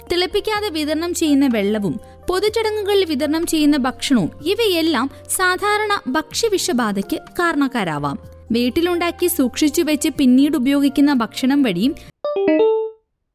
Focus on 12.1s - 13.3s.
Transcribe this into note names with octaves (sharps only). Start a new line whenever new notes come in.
D5
G4
D#4
A4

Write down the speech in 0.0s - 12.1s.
തിളപ്പിക്കാതെ വിതരണം ചെയ്യുന്ന വെള്ളവും പൊതുചടങ്ങുകളിൽ വിതരണം ചെയ്യുന്ന ഭക്ഷണവും ഇവയെല്ലാം സാധാരണ ഭക്ഷ്യവിഷബാധയ്ക്ക് കാരണക്കാരാവാം. വീട്ടിലുണ്ടാക്കി സൂക്ഷിച്ചു വെച്ച് പിന്നീട് ഉപയോഗിക്കുന്ന ഭക്ഷണം വഴിയും